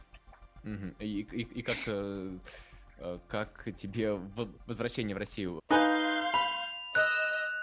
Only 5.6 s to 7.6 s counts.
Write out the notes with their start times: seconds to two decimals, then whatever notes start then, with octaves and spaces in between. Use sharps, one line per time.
5.71 D#4 B4 F5 G#5 C6 G6
6.34 B5 F7
6.95 D#5 E6 F#6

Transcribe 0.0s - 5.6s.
И, и, и как, э, э, как тебе возвращение в Россию?